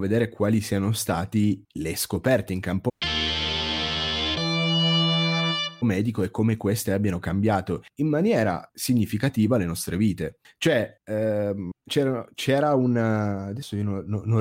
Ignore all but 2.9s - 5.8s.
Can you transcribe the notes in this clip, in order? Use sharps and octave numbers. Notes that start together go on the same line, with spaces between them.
D#2 F4 A4
E3 D5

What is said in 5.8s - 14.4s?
medico e come queste abbiano cambiato in maniera significativa le nostre vite. Cioè, ehm, c'era, c'era una... adesso io non, non,